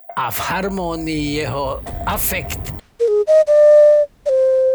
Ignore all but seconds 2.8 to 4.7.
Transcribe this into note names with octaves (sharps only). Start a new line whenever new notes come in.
A#4
G#4
D#5
D5
D5
C5